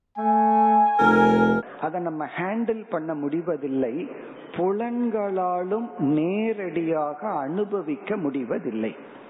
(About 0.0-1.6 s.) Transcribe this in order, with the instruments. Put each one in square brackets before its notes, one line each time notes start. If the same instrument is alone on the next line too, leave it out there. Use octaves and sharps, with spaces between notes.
[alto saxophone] A3 [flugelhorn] G#5
[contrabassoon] F1 [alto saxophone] A#4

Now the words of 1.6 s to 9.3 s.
அதை நம்ம ஹேண்டில் பண்ண முடிவதில்லை. புலன்களாலும் நேரடியாக அனுபவிக்க முடிவதில்லை.